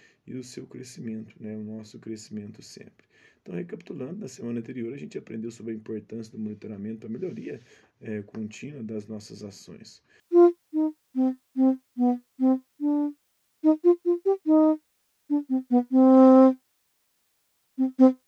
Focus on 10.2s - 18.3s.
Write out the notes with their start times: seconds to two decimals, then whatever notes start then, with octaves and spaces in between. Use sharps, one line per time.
10.32 F4
10.74 D#4
11.15 C4
11.56 C4
11.98 B3
12.40 C4
12.81 D4
13.64 D#4
13.84 F4
14.05 F4
14.26 G4
14.46 D#4
15.30 D4
15.49 C4
15.71 B3
15.91 C4
17.78 C4
17.99 C4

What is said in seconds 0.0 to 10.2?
e do seu crescimento, né? o nosso crescimento sempre. Então, recapitulando, na semana anterior a gente aprendeu sobre a importância do monitoramento a melhoria é, contínua das nossas ações,